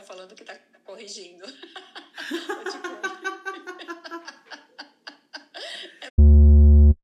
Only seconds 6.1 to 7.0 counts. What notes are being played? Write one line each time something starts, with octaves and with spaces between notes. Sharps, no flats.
D2